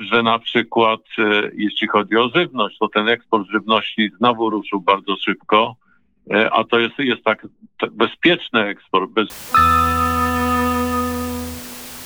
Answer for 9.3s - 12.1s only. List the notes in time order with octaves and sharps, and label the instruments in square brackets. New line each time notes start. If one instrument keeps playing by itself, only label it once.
[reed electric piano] E2 E6 [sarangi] B3 [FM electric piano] D#6 A6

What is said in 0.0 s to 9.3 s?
że na przykład e, jeśli chodzi o żywność, to ten eksport żywności znowu ruszył bardzo szybko, a to jest, jest tak, tak bezpieczny eksport. Bez